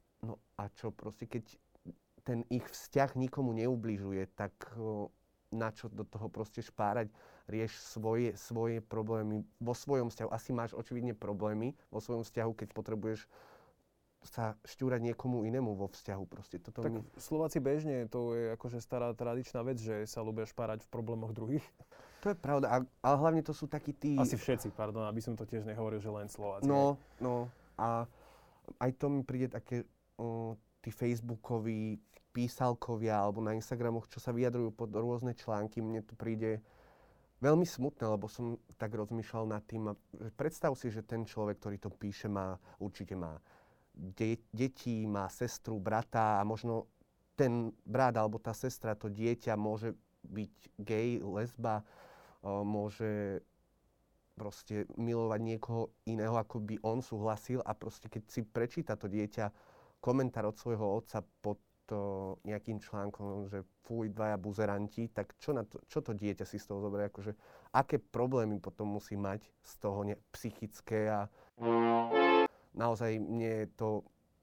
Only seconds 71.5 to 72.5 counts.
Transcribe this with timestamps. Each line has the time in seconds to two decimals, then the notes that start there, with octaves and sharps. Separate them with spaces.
71.60 A#2
72.11 F3 C#4 F4 A4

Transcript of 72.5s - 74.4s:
naozaj mne to